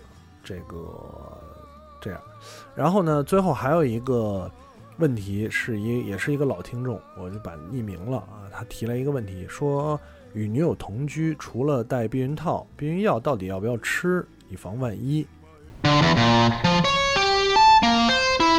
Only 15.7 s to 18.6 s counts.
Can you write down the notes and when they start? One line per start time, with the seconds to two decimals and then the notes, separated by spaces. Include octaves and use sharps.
15.85 D3
16.02 E2
16.17 A#2
16.64 F3
16.85 C#5
17.16 G4
17.56 A5
17.83 A#3
18.09 C5
18.40 E4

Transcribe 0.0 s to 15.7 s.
这个这样，然后呢，最后还有一个问题，是一也是一个老听众，我就把匿名了啊，他提了一个问题，说与女友同居，除了戴避孕套，避孕药到底要不要吃，以防万一